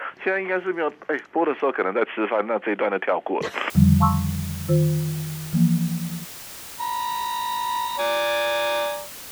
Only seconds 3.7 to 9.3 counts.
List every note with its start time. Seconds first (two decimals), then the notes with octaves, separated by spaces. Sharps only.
3.75 F2 D3 D#3 F3 G3
4.00 F5 A5 C6 C#6 E6
4.69 D#3 F4 C5
5.53 E3 F3 A#3
6.80 A#5 B5
7.99 D5 G#5 A#5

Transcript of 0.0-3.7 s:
现在应该是没有？哎，播的时候可能在吃饭，那这一段都跳过了，